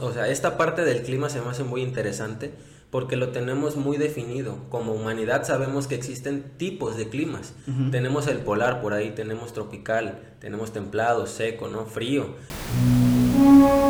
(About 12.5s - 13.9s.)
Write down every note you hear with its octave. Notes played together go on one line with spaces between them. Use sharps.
B1
C#4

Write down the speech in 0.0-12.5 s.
o sea, esta parte del clima se me hace muy interesante porque lo tenemos muy definido. Como humanidad sabemos que existen tipos de climas. Tenemos el polar por ahí, tenemos tropical, tenemos templado, seco, ¿no? Frío.